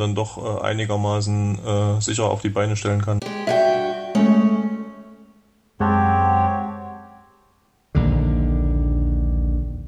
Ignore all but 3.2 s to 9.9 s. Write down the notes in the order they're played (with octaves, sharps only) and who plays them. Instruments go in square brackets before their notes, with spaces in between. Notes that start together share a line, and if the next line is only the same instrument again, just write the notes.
[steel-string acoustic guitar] G#3 G4
[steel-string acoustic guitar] G2 F#4 G5 [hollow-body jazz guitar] E5
[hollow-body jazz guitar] G#3 A3 [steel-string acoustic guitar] C#4
[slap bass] F#2 [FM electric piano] G#3 F#5 A5 [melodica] C4 G4 C#5
[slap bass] A#1 D#2 D3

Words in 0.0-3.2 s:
dann doch äh, einigermaßen äh, sicher auf die Beine stellen kann.